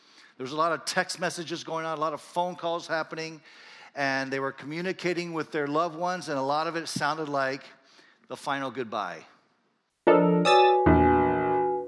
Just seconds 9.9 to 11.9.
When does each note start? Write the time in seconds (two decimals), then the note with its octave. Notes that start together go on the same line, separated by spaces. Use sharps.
10.07 F3 D4 A4 A#4 D#5
10.45 F#4 B4 C#5 D5 G#5 D#6 E6 A6
10.86 A#1 E2